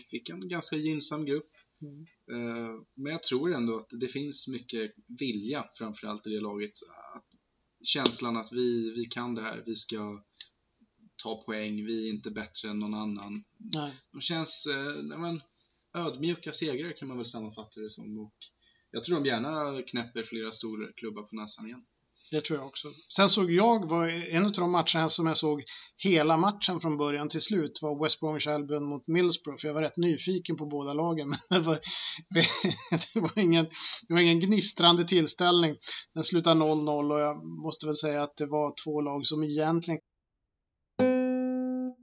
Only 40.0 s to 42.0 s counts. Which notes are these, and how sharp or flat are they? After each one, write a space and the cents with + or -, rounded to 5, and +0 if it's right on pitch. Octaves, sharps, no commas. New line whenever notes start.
C4 -45